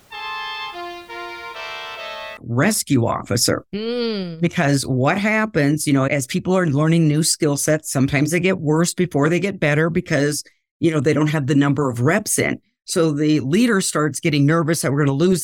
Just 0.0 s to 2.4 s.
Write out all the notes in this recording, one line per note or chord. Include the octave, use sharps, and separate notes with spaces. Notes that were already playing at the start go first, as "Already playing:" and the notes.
G#4 A4 G#5 A5 C6
F4
F4 A#4
F#4 A4 A#4 C5 D5 E5
A3 A4 C#5 D#5 E5